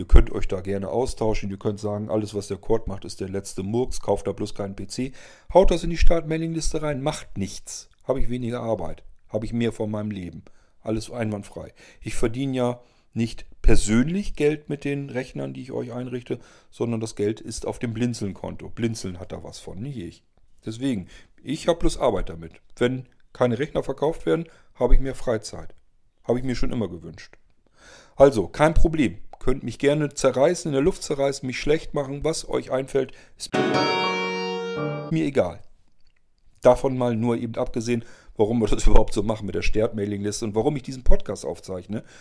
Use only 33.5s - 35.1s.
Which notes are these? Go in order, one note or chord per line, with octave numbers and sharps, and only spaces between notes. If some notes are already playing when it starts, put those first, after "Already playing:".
C#3 E3 G#3 A3 F#4
D3 F#3 A#4 C#6 E6
C#6
D2 D6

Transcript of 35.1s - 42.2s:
mir egal. Davon mal nur eben abgesehen, warum wir das überhaupt so machen mit der Stert-Mailing-Liste und warum ich diesen Podcast aufzeichne,